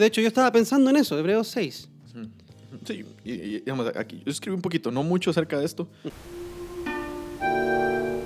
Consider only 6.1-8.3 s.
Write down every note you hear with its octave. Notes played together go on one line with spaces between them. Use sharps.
F4
D4
A#2 D3 E4 F#4 G5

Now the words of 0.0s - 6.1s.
de hecho yo estaba pensando en eso, Hebreos 6. Ujú. Sí, y, y, digamos, aquí yo escribí un poquito, no mucho acerca de esto,